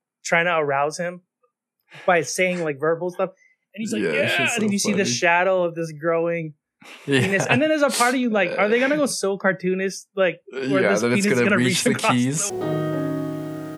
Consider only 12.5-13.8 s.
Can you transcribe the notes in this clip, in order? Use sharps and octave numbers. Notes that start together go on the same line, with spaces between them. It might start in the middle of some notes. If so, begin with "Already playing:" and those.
Already playing: A2 F#3 B3 F#4
D#3 D#4
C#4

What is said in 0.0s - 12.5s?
trying to arouse him by saying like verbal stuff, and he's like, Yeah, yeah, it's just and then so you see the shadow of this growing penis, and then there's a part of you like, are they gonna go so cartoonist, like where yeah, this then it's penis gonna, gonna reach, reach the across keys.